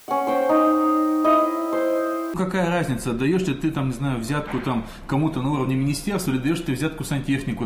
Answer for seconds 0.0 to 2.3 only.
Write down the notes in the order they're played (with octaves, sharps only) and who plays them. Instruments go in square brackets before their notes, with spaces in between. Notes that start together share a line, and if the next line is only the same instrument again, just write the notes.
[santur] C#4 F#5
C5 G5 C#6
D#4
E4 D#5
C5